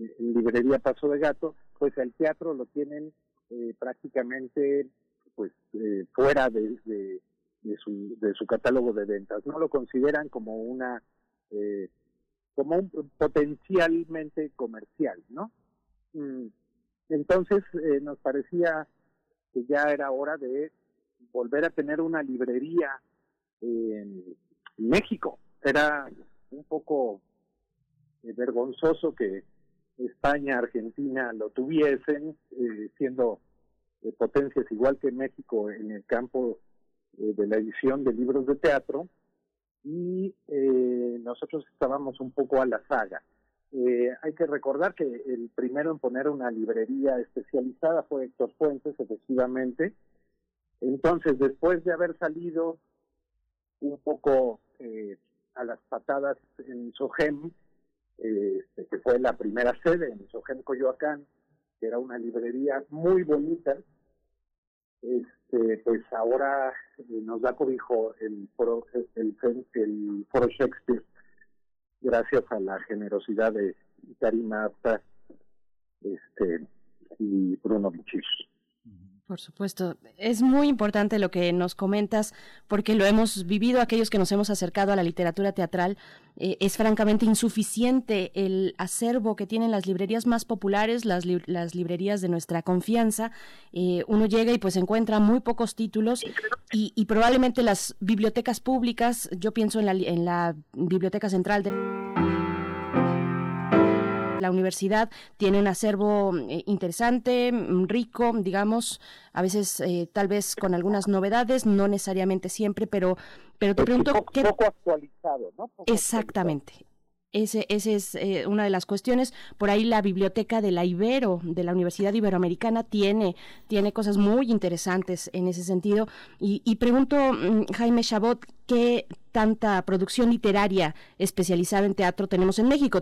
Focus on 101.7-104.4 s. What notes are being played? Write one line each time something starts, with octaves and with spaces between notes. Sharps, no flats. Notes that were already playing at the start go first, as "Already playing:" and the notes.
Already playing: G3 A#3
F2 E3 G3
C3 F3 C4
A2 G3 C4 E4 A4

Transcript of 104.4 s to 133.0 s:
la Universidad, tiene un acervo eh, interesante, rico, digamos, a veces eh, tal vez con algunas novedades, no necesariamente siempre, pero, pero te pregunto... Poco, ¿qué... poco actualizado, ¿no? Poco Exactamente. Actualizado. Ese, ese es eh, una de las cuestiones. Por ahí la biblioteca de la Ibero, de la Universidad Iberoamericana, tiene, tiene cosas muy interesantes en ese sentido. Y, pregunto, mm, Jaime Chabot, ¿qué tanta producción literaria especializada en teatro tenemos en México?